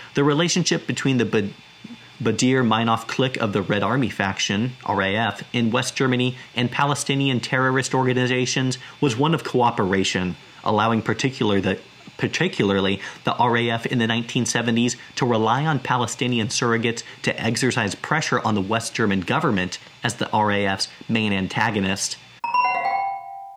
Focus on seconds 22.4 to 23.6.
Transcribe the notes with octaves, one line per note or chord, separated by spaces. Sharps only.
A#5
B5
F#5
F5
G5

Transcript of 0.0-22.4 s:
The relationship between the Baader Meinhof clique of the Red Army faction, RAF, in West Germany and Palestinian terrorist organizations was one of cooperation, allowing particular the, particularly the RAF in the 1970s to rely on Palestinian surrogates to exercise pressure on the West German government as the RAF's main antagonist